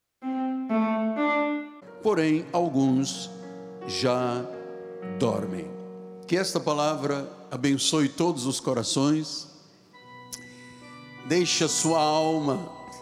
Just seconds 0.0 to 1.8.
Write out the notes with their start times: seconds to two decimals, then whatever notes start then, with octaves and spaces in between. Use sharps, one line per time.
0.23 C4
0.70 A3
1.17 D4